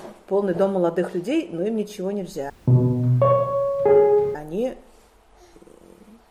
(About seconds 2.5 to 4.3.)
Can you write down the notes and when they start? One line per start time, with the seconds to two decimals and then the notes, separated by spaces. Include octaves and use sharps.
2.68 B2
3.22 C#5
3.86 G#4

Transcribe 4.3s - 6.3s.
Они